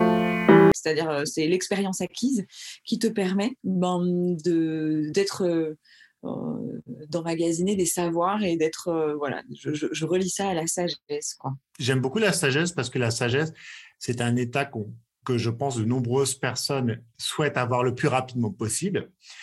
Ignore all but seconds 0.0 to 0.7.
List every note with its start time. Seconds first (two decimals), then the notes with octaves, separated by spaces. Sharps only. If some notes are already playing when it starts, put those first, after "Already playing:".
Already playing: F3 A3
0.49 E3 G3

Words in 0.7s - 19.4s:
C'est-à-dire, euh, c'est l'expérience acquise qui te permet ben, d'être d'emmagasiner des savoirs et d'être voilà je, je, je, relis ça à la sagesse quoi j'aime beaucoup la sagesse parce que la sagesse c'est un état qu'on que je pense de nombreuses personnes souhaitent avoir le plus rapidement possible.